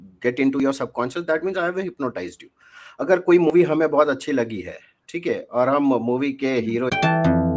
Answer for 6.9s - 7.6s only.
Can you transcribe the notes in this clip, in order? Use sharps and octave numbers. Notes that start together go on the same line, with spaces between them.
G5
E3 A5
F2